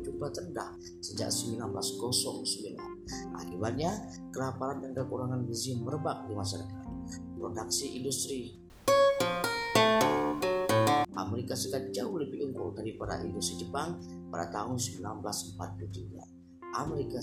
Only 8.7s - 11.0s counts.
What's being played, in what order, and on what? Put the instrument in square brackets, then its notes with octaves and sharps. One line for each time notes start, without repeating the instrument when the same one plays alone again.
[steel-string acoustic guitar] C#5
F3
A#4
A3
D2
F#3
A2
D3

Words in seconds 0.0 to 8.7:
jumlah terendah sejak 1909. Akibatnya, kelaparan dan kekurangan gizi merebak di masyarakat. Produksi industri